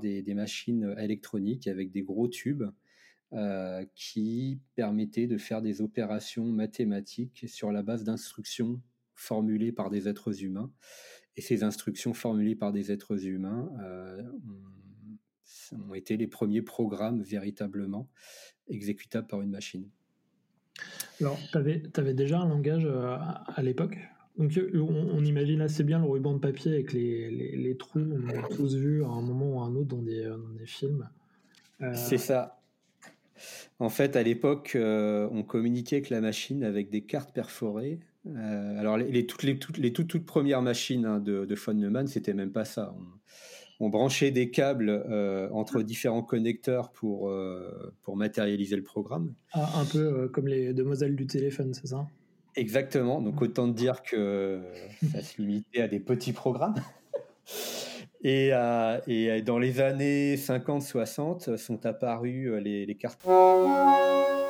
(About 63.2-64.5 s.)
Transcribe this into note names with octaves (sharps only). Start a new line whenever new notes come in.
F#3
C#4
C#5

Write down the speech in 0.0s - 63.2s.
des, machines électroniques avec des gros tubes qui permettaient de faire des opérations mathématiques sur la base d'instructions formulées par des êtres humains. Et ces instructions formulées par des êtres humains ont, ont été les premiers programmes véritablement exécutables par une machine. Alors, tu avais, déjà un langage à l'époque? Donc on, imagine assez bien le ruban de papier avec les, trous, on a tous vu à un moment ou à un autre dans des, films. C'est ça. En fait, à l'époque, euh, on communiquait avec la machine avec des cartes perforées. Euh, alors, les, toutes, les, toutes, les toutes, premières machines hein, de, de von Neumann, c'était même pas ça. On, branchait des câbles euh, entre différents connecteurs pour, pour matérialiser le programme. Ah, un peu comme les demoiselles du téléphone, c'est ça? Exactement. Donc, autant dire que ça se limitait à des petits programmes. Euh, et, dans les années 50-60 sont apparues euh, les, cartes